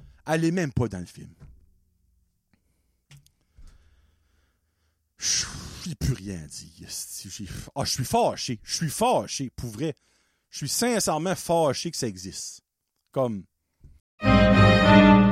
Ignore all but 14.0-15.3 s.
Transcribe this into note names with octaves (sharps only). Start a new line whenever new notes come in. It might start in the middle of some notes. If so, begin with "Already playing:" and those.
A#1 G#2 G3 C4 D#5
G#1 G2 F3 C4 D#5
A#1 G#2 G3 D4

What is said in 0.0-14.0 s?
elle est même pas dans le film. J'ai plus rien dit. Ah, je suis fâché. Je suis fâché, pour vrai. Je suis sincèrement fâché que ça existe. Comme.